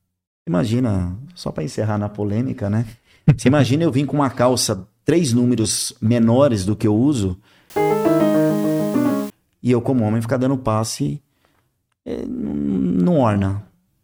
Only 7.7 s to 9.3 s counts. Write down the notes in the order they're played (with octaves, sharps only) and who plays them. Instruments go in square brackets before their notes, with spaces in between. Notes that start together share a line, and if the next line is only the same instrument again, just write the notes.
[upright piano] D#3 G#4
G#3 A4
D#3 E4
G#3 D#4
D#3
G#3
D#3
G#3
B2 D4
G#3 C#4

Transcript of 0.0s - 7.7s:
Imagina, só para encerrar na polêmica, né? Você imagina eu vim com uma calça três números menores do que eu uso